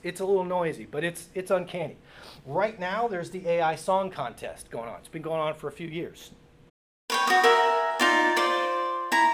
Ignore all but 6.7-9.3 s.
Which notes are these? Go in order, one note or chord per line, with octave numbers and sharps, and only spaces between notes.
B4 C#5 G5
F#4 D#6
A#4 E5 F#5 G#5
D#4 F4 D5
F4 C5 D5
E4 A#5